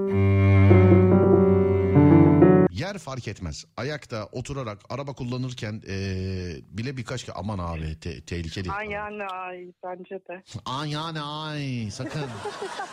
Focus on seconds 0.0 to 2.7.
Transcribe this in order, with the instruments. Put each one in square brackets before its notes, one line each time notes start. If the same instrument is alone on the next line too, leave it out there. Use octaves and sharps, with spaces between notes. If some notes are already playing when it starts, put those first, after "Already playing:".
Already playing: [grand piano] G3
[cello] G2
[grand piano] F#3
F#3
G3
G3
[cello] F#2 [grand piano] F#3
[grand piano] D3
E3
E3
F#3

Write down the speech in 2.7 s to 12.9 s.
Yer fark etmez. Ayakta oturarak araba kullanırken eee, bile birkaç kere aman abi te- tehlikeli. Ay yani ay bence de. Ay yani ay sakın.